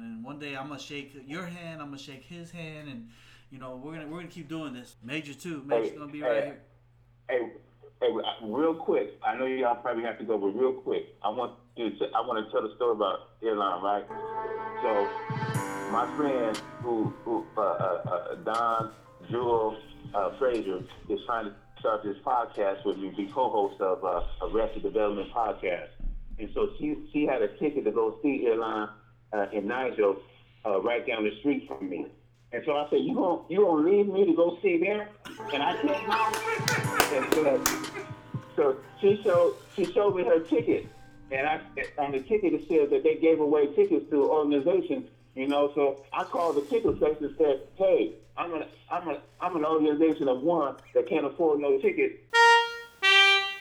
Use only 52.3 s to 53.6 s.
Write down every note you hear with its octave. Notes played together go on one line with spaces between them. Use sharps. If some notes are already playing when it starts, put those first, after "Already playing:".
A#4
G4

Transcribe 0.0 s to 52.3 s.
And one day I'm gonna shake your hand, I'm gonna shake his hand, and you know we're gonna we're gonna keep doing this. Major too, Major's Hey, gonna be hey, right here. Hey, hey, uh, real quick. I know y'all probably have to go, but real quick, I want to. I want to tell the story about Earlonne, right? So, my friend who, who uh, uh, uh, Don Jewel uh, is trying to start this podcast with me, be co-host of uh, Arrested Development podcast, and so she she had a ticket to go see Earlonne uh, in Nigel, uh, right down the street from me. And so I said, "You gonna you gonna leave me to go see them?" And I said, "No." So, so she showed she showed me her ticket, and I on the ticket it says that they gave away tickets to organizations. You know, so I called the ticket place and said, "Hey, I'm an I'm a I'm an organization of one that can't afford no ticket.